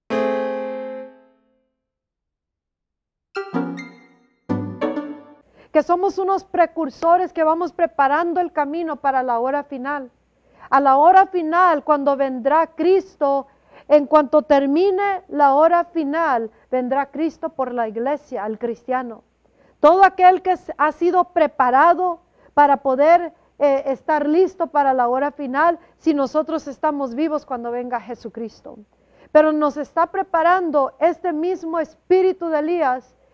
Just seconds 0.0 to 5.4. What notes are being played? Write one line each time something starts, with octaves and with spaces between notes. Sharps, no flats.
A3 C4 G#4
G4 F6 E7
F3 B3 C#4 A#4
A#6 C7
G#2 F#3 B3 D4
B3 D#4 A4 C#5 D5
D4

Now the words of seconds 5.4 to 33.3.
que somos unos precursores que vamos preparando el camino para la hora final. A la hora final, cuando vendrá Cristo, en cuanto termine la hora final, vendrá Cristo por la iglesia, al cristiano. Todo aquel que ha sido preparado para poder eh, estar listo para la hora final si nosotros estamos vivos cuando venga Jesucristo. Pero nos está preparando este mismo espíritu de Elías.